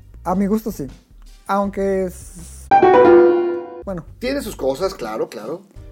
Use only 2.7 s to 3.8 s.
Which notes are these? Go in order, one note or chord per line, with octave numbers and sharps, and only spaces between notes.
G5
F#4
B4
F4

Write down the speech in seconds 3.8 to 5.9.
Bueno, Tiene sus cosas, claro, claro.